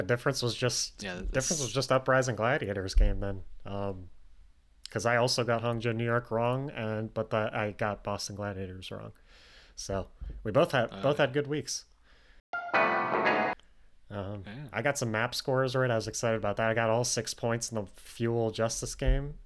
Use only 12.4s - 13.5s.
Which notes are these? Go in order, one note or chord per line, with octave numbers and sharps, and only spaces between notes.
F5
C3 F3 G3 A3 B3 B4
C#2 F#2 A2
D2 G#2 B3 G#4 A#5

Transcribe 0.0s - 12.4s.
the difference was just yeah, the difference was just Uprising Gladiators game then. because um, I also got Hangzhou New York wrong, and but the, I got Boston Gladiators wrong. So we both had uh, both had good weeks.